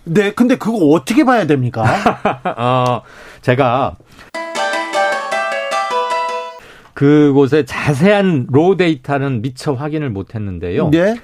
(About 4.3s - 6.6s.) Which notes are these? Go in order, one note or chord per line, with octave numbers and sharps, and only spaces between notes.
E4
A4 D5 G5
E4
A4 D5 G5
C#5
E5 G5 D6
C#5
E5 G5 D6
B4
E5 B5
B4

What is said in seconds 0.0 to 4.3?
네, 근데 그거 어떻게 봐야 됩니까? 어, 제가